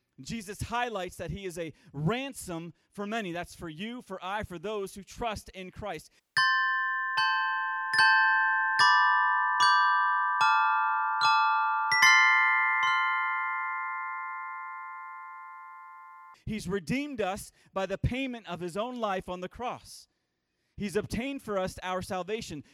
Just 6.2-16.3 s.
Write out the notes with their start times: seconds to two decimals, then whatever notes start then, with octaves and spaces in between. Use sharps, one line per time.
6.37 C6 G6 A6
7.17 A5 C6 G6
7.94 A6
7.99 A5 C6 G6
8.79 B5 D6 G6 A6
9.60 B5 D6 G6
10.41 A5 D6 F6
11.21 A5 D6 F6
11.92 B6
12.02 C6 F6 A6 C7
12.83 C6 F6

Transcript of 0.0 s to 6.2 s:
Jesus highlights that he is a ransom for many. That's for you, for I, for those who trust in Christ.